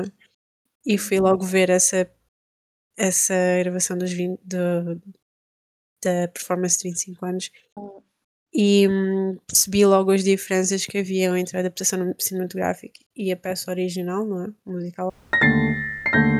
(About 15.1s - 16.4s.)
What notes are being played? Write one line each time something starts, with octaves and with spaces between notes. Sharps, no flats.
A#6
D#2 D3 A3 A6 C7
C7
D#2 D3 A3 G6 A#6